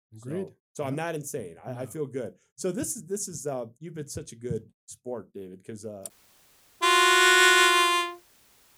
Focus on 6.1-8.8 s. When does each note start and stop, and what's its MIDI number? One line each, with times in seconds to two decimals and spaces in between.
6.83 8.13 65
6.83 8.13 66